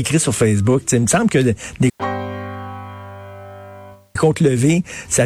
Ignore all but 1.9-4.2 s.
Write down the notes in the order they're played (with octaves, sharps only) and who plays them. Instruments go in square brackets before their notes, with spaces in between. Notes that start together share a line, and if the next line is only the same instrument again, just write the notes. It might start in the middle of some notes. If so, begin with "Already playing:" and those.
[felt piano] G2 B3 C5 G5 C#6 A#6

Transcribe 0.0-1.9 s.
crie sur Facebook. il me semble que des